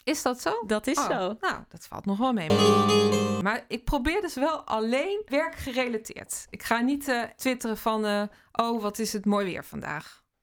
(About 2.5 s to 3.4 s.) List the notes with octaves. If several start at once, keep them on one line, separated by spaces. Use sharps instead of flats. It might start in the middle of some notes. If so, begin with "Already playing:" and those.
Already playing: G#2 D#3 G3 D4
G#4
G4
G#4
C5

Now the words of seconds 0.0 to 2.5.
Is dat zo? Dat is oh, zo. Nou, dat valt nog wel mee.